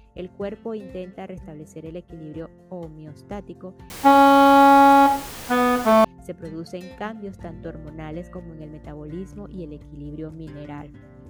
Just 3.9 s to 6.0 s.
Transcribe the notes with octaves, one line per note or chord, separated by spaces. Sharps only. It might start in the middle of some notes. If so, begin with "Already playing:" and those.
C#4
B3
A3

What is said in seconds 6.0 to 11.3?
Se producen cambios tanto hormonales como en el metabolismo y el equilibrio mineral.